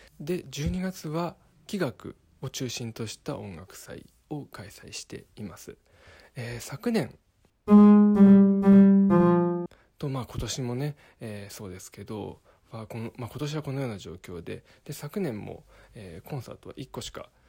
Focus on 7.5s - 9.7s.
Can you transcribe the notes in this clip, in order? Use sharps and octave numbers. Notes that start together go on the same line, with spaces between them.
G#3
G3
G3
F3